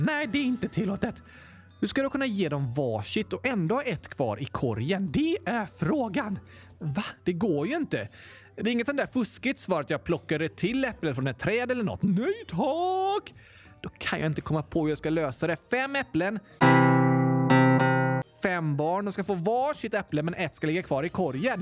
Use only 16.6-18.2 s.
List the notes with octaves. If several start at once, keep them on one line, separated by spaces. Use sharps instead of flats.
C3 E3
C3
C3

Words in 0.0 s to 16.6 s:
Nej, det är inte tillåtet. Hur ska du kunna ge dem varsitt och ändå ha ett kvar i korgen? Det är frågan. Va? Det går ju inte. Det är inget sånt där fuskigt svar att jag plockar ett till äpple från ett träd eller något. Nej, tack! Då kan jag inte komma på hur jag ska lösa det. Fem äpplen,